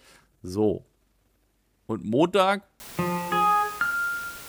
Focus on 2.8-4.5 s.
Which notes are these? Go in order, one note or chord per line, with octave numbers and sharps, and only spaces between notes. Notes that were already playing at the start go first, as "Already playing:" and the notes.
F3
G#4
F6